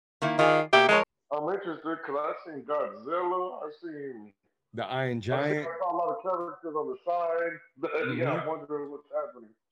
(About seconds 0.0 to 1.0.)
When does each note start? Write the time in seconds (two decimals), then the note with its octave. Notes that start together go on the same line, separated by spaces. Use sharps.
0.22 D#3 A#3 E4
0.39 D#3 F4 G#4 D5
0.73 B2 A#3 G4 E5
0.89 F3 G#3 A#4 C#5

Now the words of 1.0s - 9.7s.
I'm interested because I've seen Godzilla. I've seen. The Iron Giant. I saw a lot of characters on the side. yeah, I'm wondering what's happening.